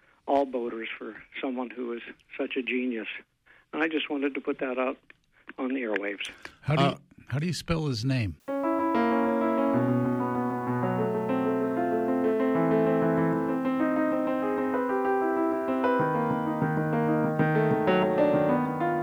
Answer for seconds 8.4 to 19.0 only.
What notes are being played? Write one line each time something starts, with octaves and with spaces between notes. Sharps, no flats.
C#4
E4
E4
A#3
C#4
C#4
E4
C#4
B2
B2
B2
B3
B3
B3
B2
F#3
A3
A3
C4
A3
A3
F4
A3
C4
A3
C4
E3
A3
C4
E3
E3
E3
C4
C4
D#4
D#4
C4
C4
G#4
C4
B4
G4
G4
E4
E4
E4
C4
B4
D#3
A#3
D#3
D#4
D#3
D#3
A#3
D#4
D#3
D#3
A3
D#3
F#3
F#3
D4
D#3
B3
B3
F4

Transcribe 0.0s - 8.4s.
all boaters for someone who was such a genius. And I just wanted to put that out on the airwaves. How do you, Uh, how do you spell his name?